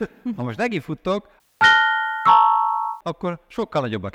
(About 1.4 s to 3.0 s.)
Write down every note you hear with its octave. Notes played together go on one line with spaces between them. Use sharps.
A5 F6 F#6 A#6 G7
A5 A#5 C#6 E6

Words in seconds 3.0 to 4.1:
akkor sokkal nagyobbat